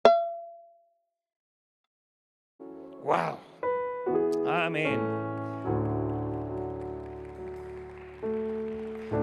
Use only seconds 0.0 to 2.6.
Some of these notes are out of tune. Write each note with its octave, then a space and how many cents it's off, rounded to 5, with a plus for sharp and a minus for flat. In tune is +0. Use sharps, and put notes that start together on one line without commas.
F5 -45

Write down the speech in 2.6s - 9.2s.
¡Wow! Amén.